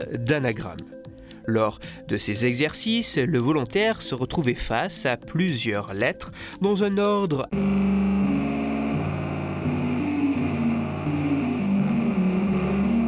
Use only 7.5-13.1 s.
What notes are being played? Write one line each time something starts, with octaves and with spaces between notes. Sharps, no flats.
D2 D3 G3
D2 D3 C#4
F#2 D3
F#2 D3 B3
B3
D4
C#4
F#2 D3 B3
A#3
F#2 D3 D4
C#4
B3
G3
D2 D3
A#3
G3
F#3
G3
D2 D3 F#3
G3
A#3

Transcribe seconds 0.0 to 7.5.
d'anagramme. Lors de ces exercices, le volontaire se retrouvait face à plusieurs lettres dans un ordre